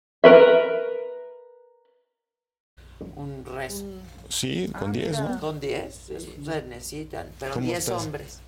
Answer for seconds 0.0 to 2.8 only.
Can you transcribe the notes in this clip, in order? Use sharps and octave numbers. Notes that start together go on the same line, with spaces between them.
A#4 B4 E5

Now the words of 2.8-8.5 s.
un rezo. Sí, Ah, con 10, mira. ¿no? Con 10 se necesitan, pero ¿Cómo 10 estás, hombres.